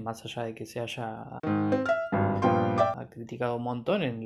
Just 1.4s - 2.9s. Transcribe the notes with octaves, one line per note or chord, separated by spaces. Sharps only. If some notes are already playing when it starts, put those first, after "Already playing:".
G#2 D#3
C4
E5 F6
G#1 G2
G2 A#2 F3 B3 G5 C6
D5 E5 G5 D6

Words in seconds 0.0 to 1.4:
más allá de que se haya